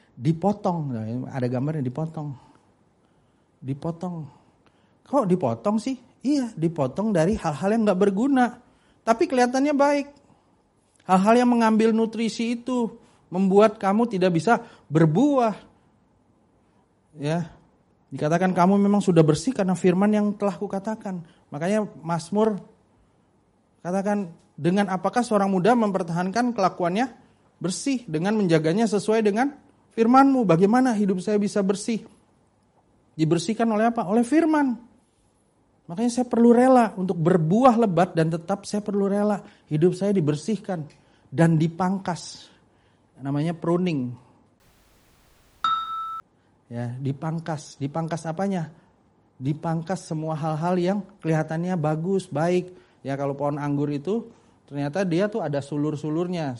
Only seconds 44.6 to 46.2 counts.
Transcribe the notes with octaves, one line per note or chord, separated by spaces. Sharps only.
E6